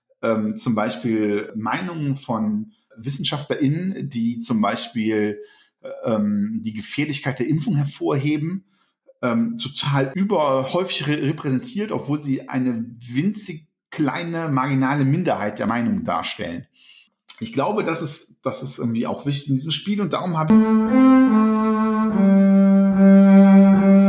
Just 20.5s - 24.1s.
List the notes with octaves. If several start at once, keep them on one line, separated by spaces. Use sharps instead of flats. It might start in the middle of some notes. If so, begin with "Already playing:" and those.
Already playing: A3
C4
A3
G3
G3
G3